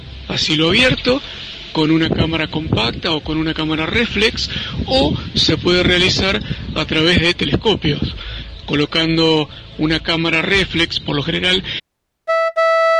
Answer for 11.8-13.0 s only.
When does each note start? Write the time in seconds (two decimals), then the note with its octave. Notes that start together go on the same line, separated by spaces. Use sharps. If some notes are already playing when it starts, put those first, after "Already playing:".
12.28 E5
12.57 E5